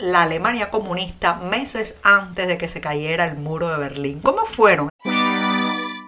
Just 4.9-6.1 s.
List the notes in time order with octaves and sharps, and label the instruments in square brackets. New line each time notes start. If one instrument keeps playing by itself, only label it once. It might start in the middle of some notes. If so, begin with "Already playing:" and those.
[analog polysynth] G3 B3 D#4 [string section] B5 D6 A6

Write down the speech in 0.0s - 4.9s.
la Alemania comunista meses antes de que se cayera el muro de Berlín? ¿Cómo fueron